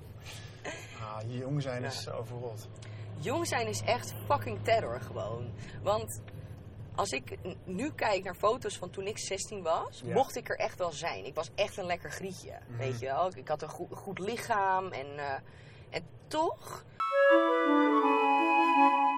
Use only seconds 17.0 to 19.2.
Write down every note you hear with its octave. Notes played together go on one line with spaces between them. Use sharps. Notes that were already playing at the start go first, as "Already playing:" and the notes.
Already playing: C#6 E6
C#5
E4 B5 D6
B4
D4
A4
C#6
C#4 G#5 B5
C#4
E4
E4
C#4
C#4